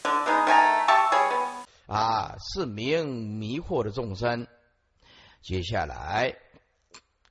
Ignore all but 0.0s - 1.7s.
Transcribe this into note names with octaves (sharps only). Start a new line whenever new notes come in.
D3
G#3 B3 D#4 G#4
D#3 A3 G#5 A#5
G4 E5 A5 C#6
G3 G#4 C#5
B3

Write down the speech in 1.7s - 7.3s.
啊，是名迷惑的众生。接下来，